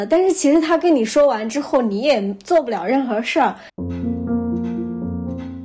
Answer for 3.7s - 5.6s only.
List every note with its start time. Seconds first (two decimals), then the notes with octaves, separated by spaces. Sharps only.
3.78 F2
4.03 A#3
4.27 A#3
4.52 F3
4.77 F3
5.01 F2
5.26 C4